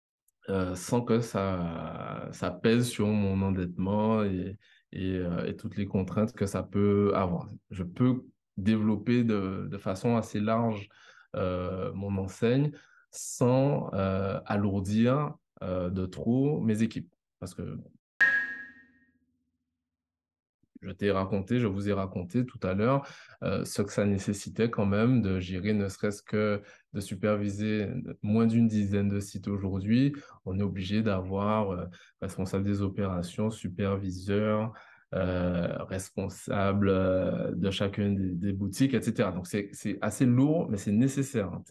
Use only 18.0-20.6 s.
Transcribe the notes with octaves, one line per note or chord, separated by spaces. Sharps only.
G#6 A#6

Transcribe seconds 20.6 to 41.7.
je t'ai raconté, je vous ai raconté tout à l'heure euh, ce que ça nécessitait quand même de gérer ne serait-ce que de superviser moins d'une dizaine de sites aujourd'hui. On est obligé d'avoir euh, responsable des opérations, superviseur, euh, responsable euh, de chacune des, boutiques, etc. Donc, c'est, assez lourd, mais c'est nécessaire